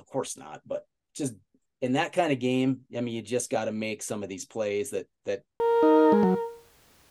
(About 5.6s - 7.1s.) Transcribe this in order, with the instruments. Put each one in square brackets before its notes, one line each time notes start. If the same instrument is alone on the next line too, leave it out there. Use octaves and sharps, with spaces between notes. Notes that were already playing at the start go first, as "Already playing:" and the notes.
Already playing: [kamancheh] A#4
[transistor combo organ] D#4
G#3
F#3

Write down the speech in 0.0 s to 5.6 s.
Of course not, but just in that kind of game, I mean, you just got to make some of these plays that that